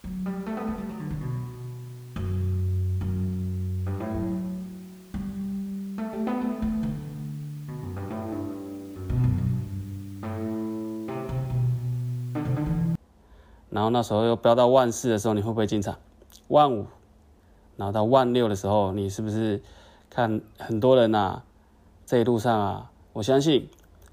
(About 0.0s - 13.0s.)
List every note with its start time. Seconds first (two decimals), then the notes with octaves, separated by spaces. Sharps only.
0.04 F#3
0.26 G3
0.46 A3
0.57 B3
0.68 A3
0.78 G3
0.89 F#3
1.00 D3
1.10 D3
1.21 B2
2.16 F#2
3.01 F#2
3.86 G2
4.00 A2
4.14 F#3
5.14 G3
5.98 A3
6.13 G3
6.27 B3
6.41 A3
6.62 A3
6.83 D3
7.68 B2
7.83 F#2
7.96 G2
8.10 A2
8.32 G2
8.95 F#2
9.09 B2
9.24 F#2
9.38 G2
10.23 A2
11.08 C3
11.29 C3
11.50 B2
12.35 D3
12.45 C3
12.56 D3
12.66 E3